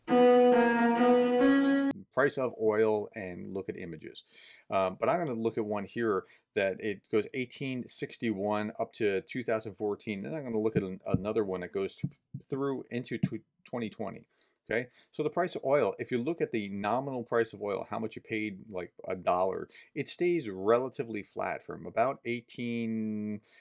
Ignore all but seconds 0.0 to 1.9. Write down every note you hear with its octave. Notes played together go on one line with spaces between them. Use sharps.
B3
A#3
B3
C#4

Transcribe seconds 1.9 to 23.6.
price of oil and look at images. Um, but I'm going to look at one here that it goes 1861 up to 2014, and I'm going to look at an, another one that goes through into 2020. Okay, so the price of oil, if you look at the nominal price of oil, how much you paid like a dollar, it stays relatively flat from about 18